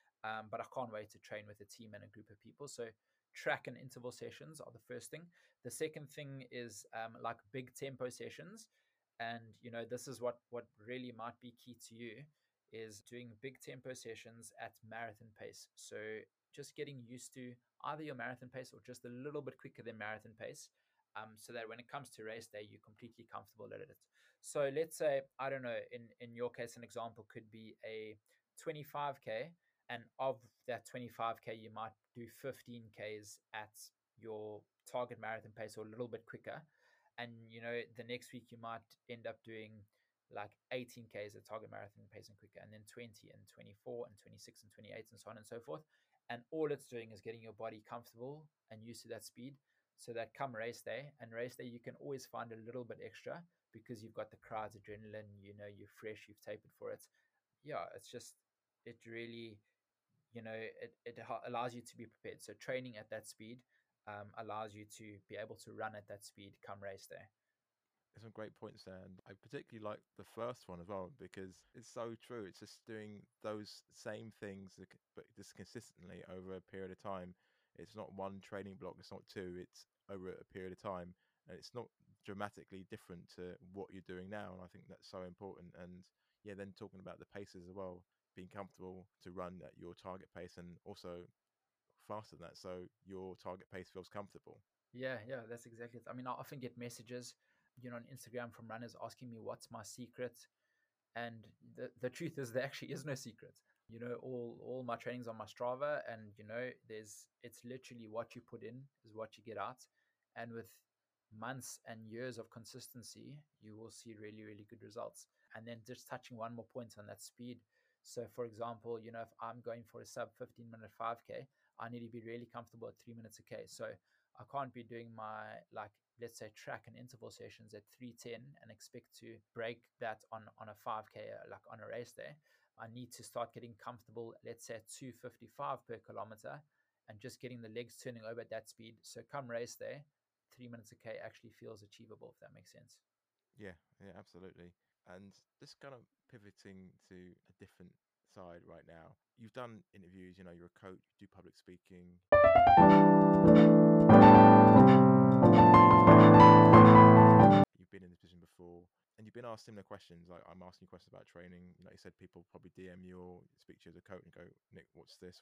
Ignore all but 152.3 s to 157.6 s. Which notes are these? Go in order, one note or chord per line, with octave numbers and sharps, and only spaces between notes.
D5
E5
F5
G5
E3 G3 D4 A5
E3 A3 D4
A2 G3 B3 D4 G5
A5
G5
C3 G3 C4
A2 F3 B3 D4
A5
C6
C6
A2 E3 B3 D4 C6
A5
B5
A2 E3 B3 C6
B5
A5
D3 G3 D4 G5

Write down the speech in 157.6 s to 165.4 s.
you've been in this position before and you've been asked similar questions. Like I'm asking you questions about training. Like you said, people probably DM you or speak to you as a coach and go, Nick, what's this?